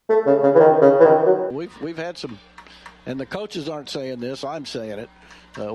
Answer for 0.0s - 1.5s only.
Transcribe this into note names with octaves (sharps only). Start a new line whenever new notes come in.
A3
C#3
C#3
E3
D#3
C#3
E3
D#3
F#3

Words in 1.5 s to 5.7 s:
we've we've had some, and the coaches aren't saying this. I'm saying it. Uh,